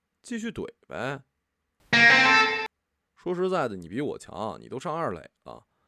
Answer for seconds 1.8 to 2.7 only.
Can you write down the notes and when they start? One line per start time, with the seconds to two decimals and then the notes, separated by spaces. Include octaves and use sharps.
1.93 A#3
2.10 C4
2.25 A4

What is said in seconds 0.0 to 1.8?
继续怼呗。